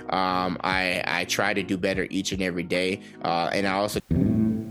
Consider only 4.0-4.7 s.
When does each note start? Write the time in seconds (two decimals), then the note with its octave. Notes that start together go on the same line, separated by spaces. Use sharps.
4.11 E2
4.16 C3
4.21 G2
4.26 A2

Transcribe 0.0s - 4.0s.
Um, I, I try to do better each and every day, uh, and I also